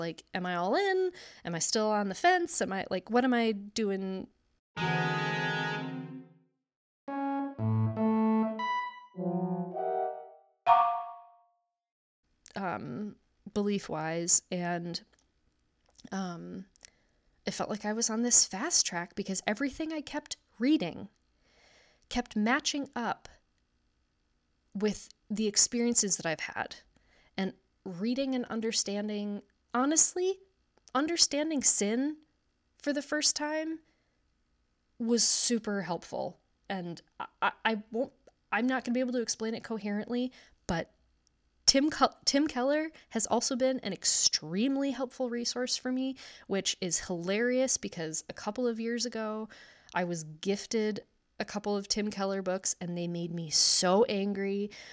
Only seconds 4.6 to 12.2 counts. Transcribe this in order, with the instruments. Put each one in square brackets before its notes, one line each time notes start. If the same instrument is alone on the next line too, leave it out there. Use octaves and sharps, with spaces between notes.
[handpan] D3 E3 F#4 [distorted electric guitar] G#3 [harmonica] B3 A#4 A5 [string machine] C4
[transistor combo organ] C#4
A2
A3
B5
[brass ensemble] F3 F#3
G4 A#4 D#5 E5 F#5 G5
[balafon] F5 F#5 A#5 C#6 D6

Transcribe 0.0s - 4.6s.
Like, am I all in? Am I still on the fence? Am I like what am I doing